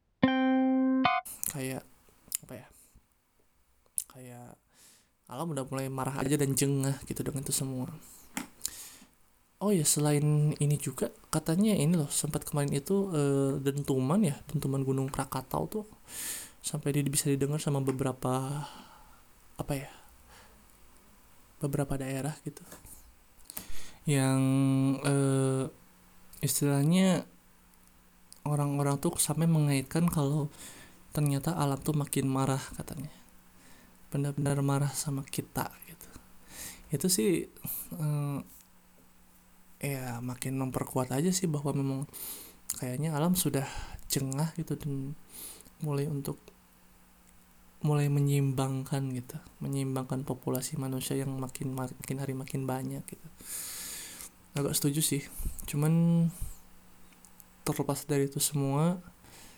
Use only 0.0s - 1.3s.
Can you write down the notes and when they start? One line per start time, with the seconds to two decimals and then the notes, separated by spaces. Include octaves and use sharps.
0.23 C4 G5
1.05 F5 F#5 C6 D6 D#6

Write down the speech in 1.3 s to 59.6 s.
kayak apa ya kayak alam udah mulai marah aja dan jengah gitu dengan itu semua oh ya selain ini juga katanya ini loh sempat kemarin itu e, dentuman ya dentuman gunung Krakatau tuh sampai dia bisa didengar sama beberapa apa ya beberapa daerah gitu. Yang uh, istilahnya orang-orang tuh sampai mengaitkan kalau ternyata alam tuh makin marah katanya. Benar-benar marah sama kita gitu. Itu sih uh, ya makin memperkuat aja sih bahwa memang kayaknya alam sudah jengah gitu dan mulai untuk mulai menyimbangkan gitu menyimbangkan populasi manusia yang makin makin hari makin banyak gitu. Agak setuju sih cuman terlepas dari itu semua